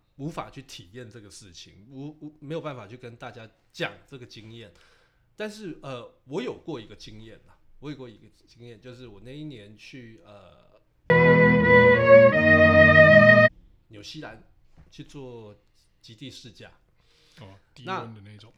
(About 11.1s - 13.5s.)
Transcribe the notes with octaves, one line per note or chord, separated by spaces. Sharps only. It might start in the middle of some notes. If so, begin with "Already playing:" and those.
Already playing: E2 B2 G#3 B4
A#2 G#3 B4
C#5
F#2 D#3 A#3 D#5
A#2 G#3